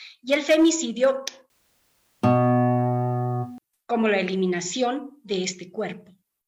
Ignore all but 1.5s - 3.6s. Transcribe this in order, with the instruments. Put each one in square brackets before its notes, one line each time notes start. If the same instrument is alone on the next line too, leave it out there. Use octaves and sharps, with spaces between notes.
[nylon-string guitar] B2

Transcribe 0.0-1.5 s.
y el femicidio